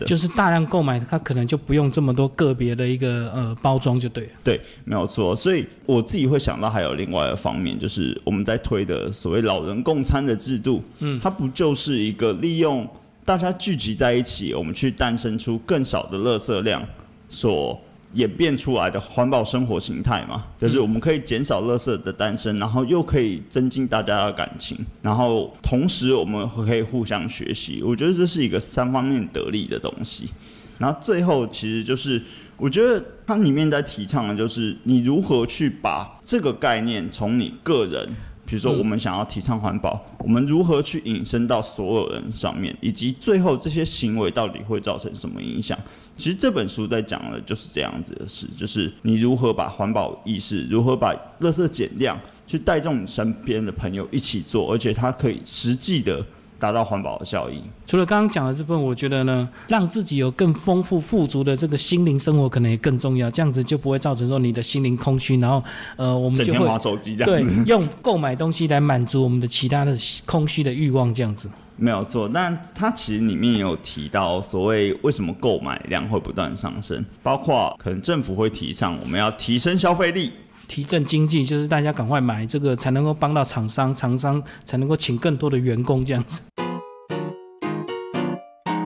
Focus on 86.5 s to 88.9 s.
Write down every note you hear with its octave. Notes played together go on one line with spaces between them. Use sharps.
F3 B3 F4 G#4 B4
D#3 F#3 D4 F4 F#4 A#4
D#3 G#3 D#4 F4 G#4
F#4 A#4
D#3 F#3 B3 D4 F4 D5 F5
F3 G#3 D#4 F#5 A#5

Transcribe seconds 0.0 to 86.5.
就是大量购买，它可能就不用这么多个别的一个呃包装就对了。对，没有错。所以我自己会想到还有另外的方面，就是我们在推的所谓老人共餐的制度，嗯，它不就是一个利用大家聚集在一起，我们去诞生出更少的垃圾量所。演变出来的环保生活形态嘛，就是我们可以减少垃圾的诞生，然后又可以增进大家的感情，然后同时我们可以互相学习。我觉得这是一个三方面得利的东西。然后最后其实就是，我觉得它里面在提倡的就是你如何去把这个概念从你个人。比如说，我们想要提倡环保，我们如何去引申到所有人上面，以及最后这些行为到底会造成什么影响？其实这本书在讲的就是这样子的事，就是你如何把环保意识，如何把垃圾减量，去带动你身边的朋友一起做，而且它可以实际的。达到环保的效益。除了刚刚讲的这部分，我觉得呢，让自己有更丰富富足的这个心灵生活，可能也更重要。这样子就不会造成说你的心灵空虚，然后呃，我们就会玩手机这样。对，用购买东西来满足我们的其他的空虚的欲望，这样子。没有错，但它其实里面也有提到，所谓为什么购买量会不断上升，包括可能政府会提倡我们要提升消费力。提振经济就是大家赶快买这个，才能够帮到厂商，厂商才能够请更多的员工这样子。